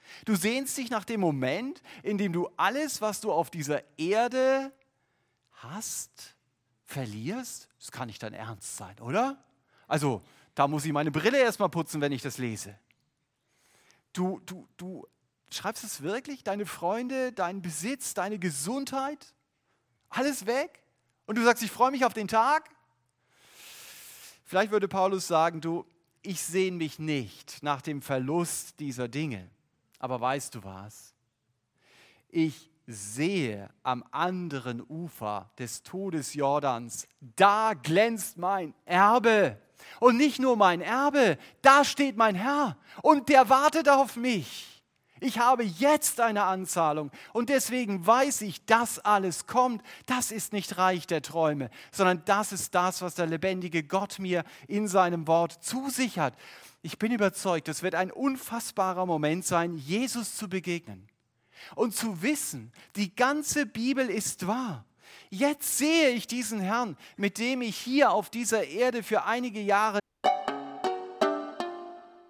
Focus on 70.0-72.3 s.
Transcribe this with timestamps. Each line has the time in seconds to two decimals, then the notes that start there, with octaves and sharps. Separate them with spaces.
70.24 D5 F#5 G5
70.48 C#3
70.84 F#4 A#4
71.21 D4 G4 E5
71.60 F4